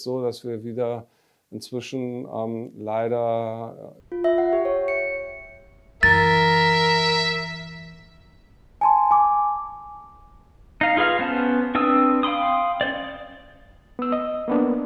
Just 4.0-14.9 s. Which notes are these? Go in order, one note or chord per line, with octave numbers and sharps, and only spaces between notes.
F4
E5
F#5
G4
C#5
C#7
F#2 E3 A#4 E5 A6
G#5 A5 C6
G#5 D6
D#4 F5
F4 G#4 B4 F5 F6
B3 C#4 C5 A5
C4 D4 B4 D#6 E6
F5 G5 B5 C6 D#6
C#4 C5 D5
B3 E6
D#5
A#3 B3 D4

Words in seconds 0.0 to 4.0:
so, dass wir wieder inzwischen ähm, leider